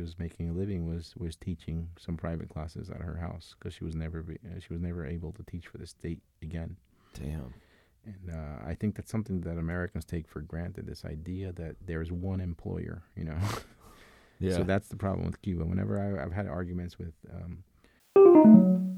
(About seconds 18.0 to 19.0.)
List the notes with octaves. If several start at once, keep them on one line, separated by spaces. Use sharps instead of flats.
G4
F4
D#4
A3
F#3